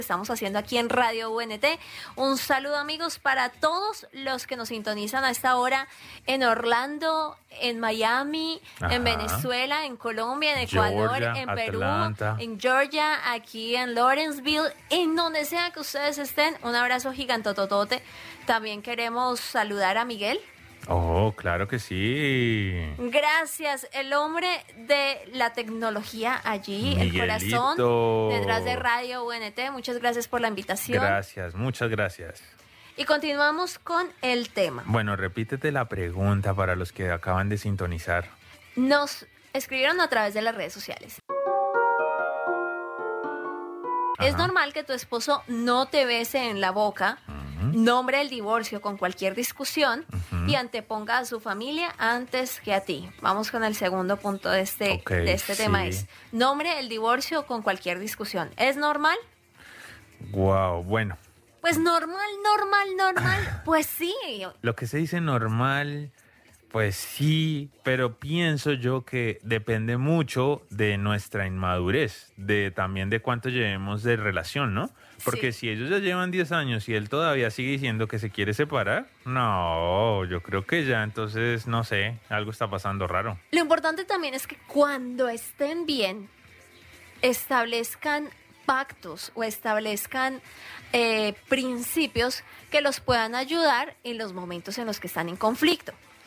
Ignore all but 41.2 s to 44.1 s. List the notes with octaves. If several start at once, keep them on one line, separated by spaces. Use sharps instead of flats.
C#5
G4
A#4
D#5
F5
F4
A4
D4
C#6
B4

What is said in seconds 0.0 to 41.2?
estamos haciendo aquí en Radio UNT. Un saludo amigos para todos los que nos sintonizan a esta hora en Orlando, en Miami, Ajá. en Venezuela, en Colombia, en Ecuador, Georgia, en Perú, Atlanta. en Georgia, aquí en Lawrenceville, en donde sea que ustedes estén. Un abrazo gigantototote. También queremos saludar a Miguel. Oh, claro que sí. Gracias, el hombre de la tecnología allí, el Miguelito. corazón detrás de Radio UNT. Muchas gracias por la invitación. Gracias, muchas gracias. Y continuamos con el tema. Bueno, repítete la pregunta para los que acaban de sintonizar. Nos escribieron a través de las redes sociales.